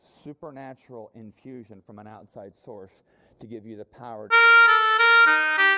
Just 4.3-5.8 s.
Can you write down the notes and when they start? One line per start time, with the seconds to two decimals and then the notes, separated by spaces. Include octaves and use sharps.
4.31 A#4
4.68 A4
4.99 A#4
5.26 D#4
5.58 G4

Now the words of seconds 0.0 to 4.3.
supernatural infusion from an outside source to give you the power